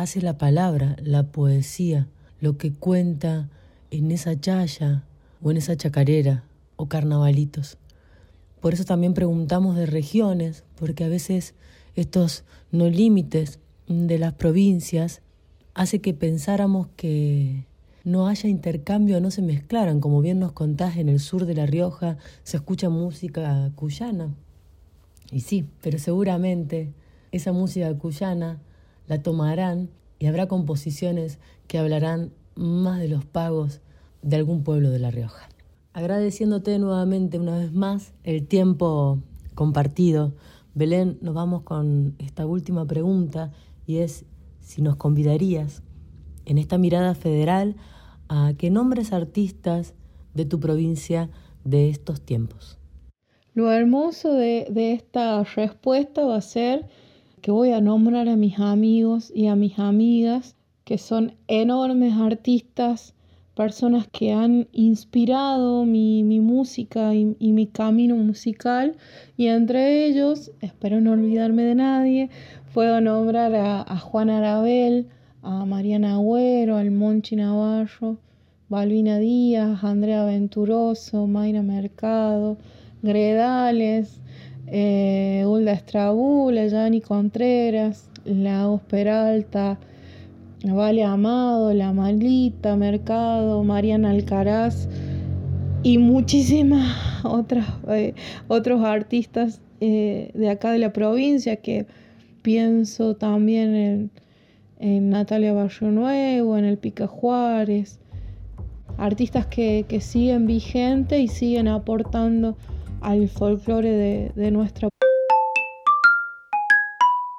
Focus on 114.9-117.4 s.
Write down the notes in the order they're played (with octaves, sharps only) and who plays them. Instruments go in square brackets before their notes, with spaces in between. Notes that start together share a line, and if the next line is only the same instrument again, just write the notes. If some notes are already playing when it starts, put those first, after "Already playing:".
[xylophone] C5
A5
E7
D6
F6
G#5
G#6
B5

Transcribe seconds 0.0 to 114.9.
hace la palabra, la poesía lo que cuenta en esa chaya o en esa chacarera o carnavalitos. Por eso también preguntamos de regiones, porque a veces estos no límites de las provincias hace que pensáramos que no haya intercambio, no se mezclaran, como bien nos contás, en el sur de La Rioja se escucha música cuyana. Y sí, pero seguramente esa música cuyana la tomarán y habrá composiciones que hablarán más de los pagos de algún pueblo de La Rioja. Agradeciéndote nuevamente una vez más el tiempo compartido. Belén, nos vamos con esta última pregunta y es si nos convidarías en esta mirada federal a que nombres artistas de tu provincia de estos tiempos. Lo hermoso de, de esta respuesta va a ser que voy a nombrar a mis amigos y a mis amigas que son enormes artistas, personas que han inspirado mi, música y, mi camino musical y entre ellos, espero no olvidarme de nadie, puedo nombrar a, Juan Arabel, a Mariana Agüero, al Monchi Navarro, Balbina Díaz, Andrea Venturoso, Mayra Mercado, Gredales, eh, Hulda Estrabula, Yani Contreras, Lagos Peralta, Vale Amado, La Malita, Mercado, Mariana Alcaraz y muchísimas otras eh, otros artistas eh, de acá de la provincia que pienso también en, en Natalia Barrio Nuevo, en el Pica Juárez, artistas que, siguen vigentes y siguen aportando al folclore de, nuestra